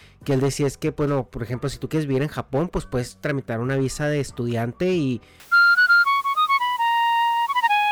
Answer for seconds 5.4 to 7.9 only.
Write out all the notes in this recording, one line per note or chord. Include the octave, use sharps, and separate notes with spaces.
F6
F#6
F6
C#6
C#6
D#6
C#6
B5
A#5
C#6
B5
A#5
G#5